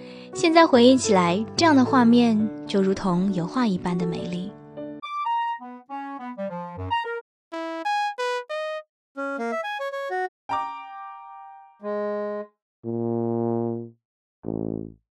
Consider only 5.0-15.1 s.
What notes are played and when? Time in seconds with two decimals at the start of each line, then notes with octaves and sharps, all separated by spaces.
5.03 D6
5.25 A#5
5.61 B3
5.89 C#4
6.19 B3
6.37 G3
6.48 F3
6.78 F#2
6.91 A#5
7.04 A#4
7.52 E4
7.85 G#5
8.18 B4
8.50 D#5
9.17 C#4
9.39 A#3
9.52 E5
9.64 G#5
9.80 C#5
9.93 C#5
10.10 F#4
10.49 G5 A#5 D6
11.82 G#3
12.85 A#2
14.45 A1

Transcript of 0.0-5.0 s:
现在回忆起来，这样的画面就如同油画一般的美丽。